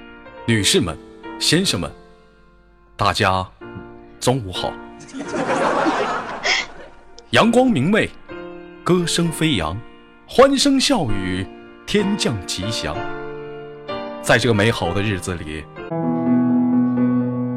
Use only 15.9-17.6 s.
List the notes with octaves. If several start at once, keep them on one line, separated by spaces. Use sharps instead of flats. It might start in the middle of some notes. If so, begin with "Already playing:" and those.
Already playing: E3
B2
B2
B2
B2
B2
B2